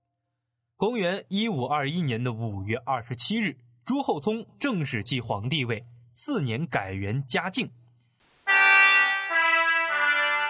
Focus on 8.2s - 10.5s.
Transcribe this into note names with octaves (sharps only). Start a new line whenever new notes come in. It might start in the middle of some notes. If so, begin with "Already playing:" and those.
A3 B3 C#4 D4 G4
E4
G3 D4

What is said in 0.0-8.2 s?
公元一五二一年的五月二十七日，朱厚熜正式继皇帝位，次年改元嘉靖。